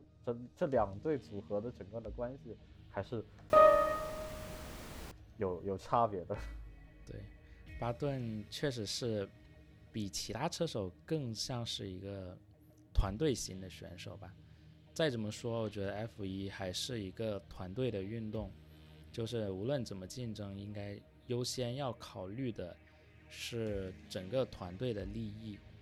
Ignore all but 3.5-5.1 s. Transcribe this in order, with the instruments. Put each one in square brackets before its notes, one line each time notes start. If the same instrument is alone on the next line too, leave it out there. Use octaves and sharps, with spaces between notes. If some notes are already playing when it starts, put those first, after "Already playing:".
[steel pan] D5 D#5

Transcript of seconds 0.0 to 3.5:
这这两对组合的整个的关系还是